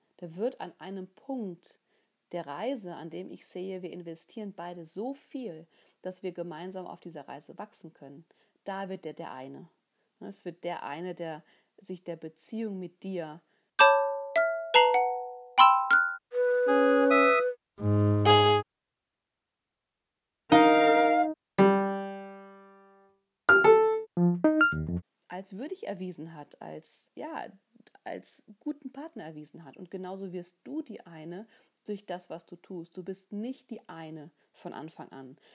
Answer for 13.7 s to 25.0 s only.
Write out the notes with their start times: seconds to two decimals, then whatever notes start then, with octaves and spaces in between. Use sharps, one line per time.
13.79 C#5 A5 B5 D6 G6
14.36 E5 F6
14.74 B4 A5 A#5 C7 F#7
14.94 F#5
15.58 G5 B5 C6 E6 E7
15.91 F6 F#6
16.33 B4
16.68 C#4 G#4
17.11 E5 D#6
17.80 G#2
18.26 G#4
20.52 D#4 A#4 F5
21.58 G3
23.49 F6
23.64 A4
24.17 F3
24.44 D#4
24.61 F6
24.72 D#2
24.88 F2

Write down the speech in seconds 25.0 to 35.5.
als würdig erwiesen hat, als ja, als guten Partner erwiesen hat. Und genauso wirst du die eine durch das, was du tust. Du bist nicht die eine von Anfang an.